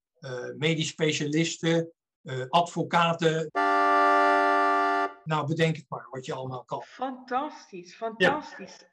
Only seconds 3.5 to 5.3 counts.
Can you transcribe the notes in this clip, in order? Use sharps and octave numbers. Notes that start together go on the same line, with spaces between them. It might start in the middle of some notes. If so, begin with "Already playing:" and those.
D4 G4 D5 F5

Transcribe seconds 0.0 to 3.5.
uh, medisch specialisten, uh, advocaten.